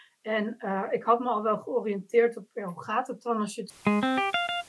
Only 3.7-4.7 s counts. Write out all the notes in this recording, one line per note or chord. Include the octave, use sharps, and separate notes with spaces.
G#3
C4
G4
F5
F5